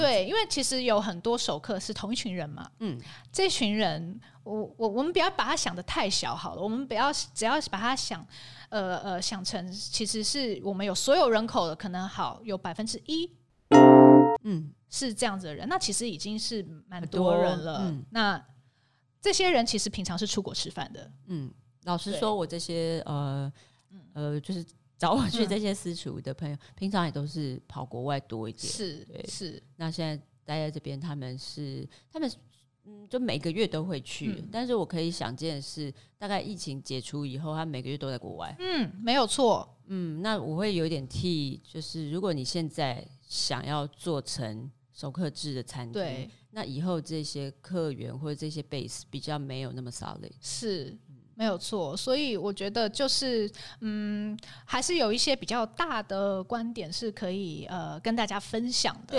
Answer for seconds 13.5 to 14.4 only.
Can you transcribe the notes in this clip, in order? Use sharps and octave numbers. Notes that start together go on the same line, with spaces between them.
C3 D4 A4 F5 A#5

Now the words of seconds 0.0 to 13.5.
对，因为其实有很多熟客是同一群人嘛。嗯，这群人，我我我们不要把他想的太小好了。我们不要只要把他想，呃呃，想成其实是我们有所有人口的，可能好有百分之一。